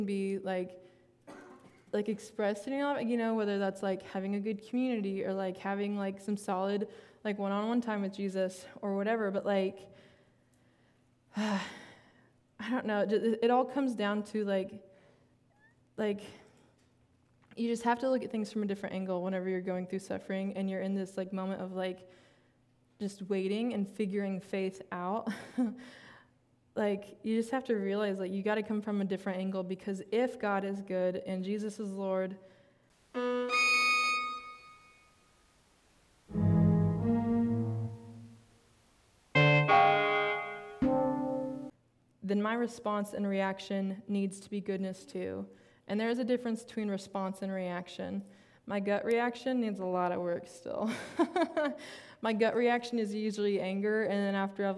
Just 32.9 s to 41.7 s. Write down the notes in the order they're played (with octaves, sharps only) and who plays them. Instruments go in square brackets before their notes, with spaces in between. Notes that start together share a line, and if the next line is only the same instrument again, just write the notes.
[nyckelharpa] B3
[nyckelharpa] D#6 [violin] C#7 D#7
[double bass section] G#1 G2 E3 G#3
A#3
A2
[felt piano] D3 [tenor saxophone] C5
[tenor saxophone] G#3 [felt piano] F5 G5 C#6
[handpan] C4 D4